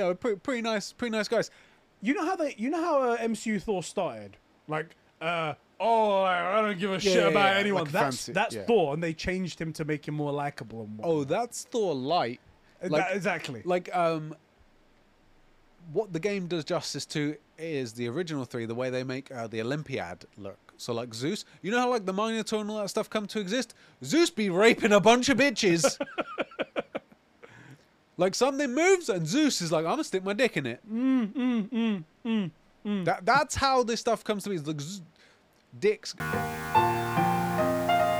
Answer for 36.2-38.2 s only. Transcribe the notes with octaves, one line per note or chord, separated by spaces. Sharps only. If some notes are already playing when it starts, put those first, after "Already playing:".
Already playing: D#2
D#2
A#2 A5
F3 G5
F2 D#5
F5
D#5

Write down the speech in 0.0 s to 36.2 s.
know, pretty, pretty nice, pretty nice guys. You know how they? You know how uh, MCU Thor started? Like, uh, oh, I don't give a shit yeah, about yeah, anyone. like that's fancy, that's yeah. Thor, and they changed him to make him more likable and Oh, that's Thor light. Like- that- exactly. like um what the game does justice to is the original three the way they make uh, the olympiad look so like zeus you know how like the minotaur and all that stuff come to exist zeus be raping a bunch of bitches like something moves and zeus is like i'm gonna stick my dick in it mm, mm, mm, mm, mm. that, that's how this stuff comes to me it's like dicks